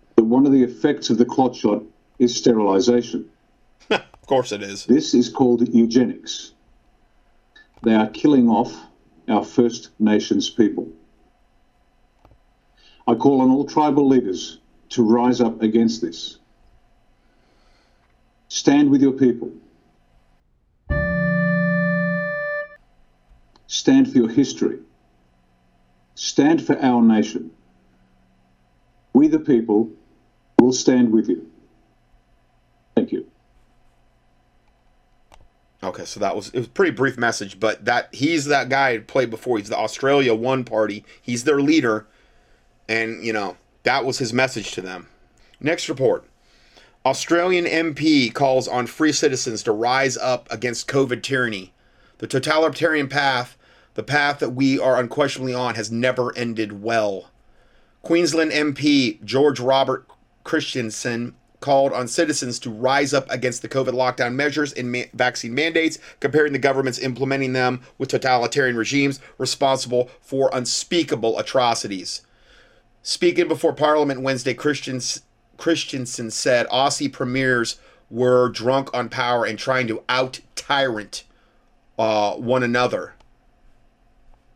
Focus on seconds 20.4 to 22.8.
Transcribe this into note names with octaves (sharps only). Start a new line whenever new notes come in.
D3 F3 D5